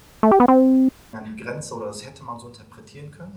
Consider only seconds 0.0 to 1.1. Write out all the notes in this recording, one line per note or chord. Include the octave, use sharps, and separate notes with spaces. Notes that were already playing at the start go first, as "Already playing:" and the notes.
A3
G4
B3
C4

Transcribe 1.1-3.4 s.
an die Grenze oder das hätte man so interpretieren können?